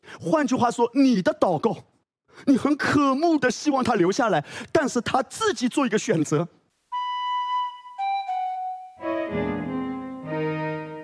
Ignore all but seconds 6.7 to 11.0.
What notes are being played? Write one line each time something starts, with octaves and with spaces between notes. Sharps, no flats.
B5
G5
F#5
E4 C#5 D#5
E2 A#2 G#3 D4 G#4
C4
D#3 D#4 A#4